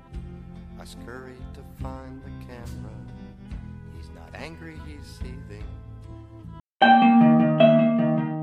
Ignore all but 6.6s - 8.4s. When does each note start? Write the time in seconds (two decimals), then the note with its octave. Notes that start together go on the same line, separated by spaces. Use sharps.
6.82 A#3 G5
7.02 A#3
7.21 D#3
7.40 D#3
7.60 A#3 E5
7.79 A#3
7.99 D#3
8.18 D#3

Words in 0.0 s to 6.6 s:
I scurry to find the camera. He's not angry, he's seething.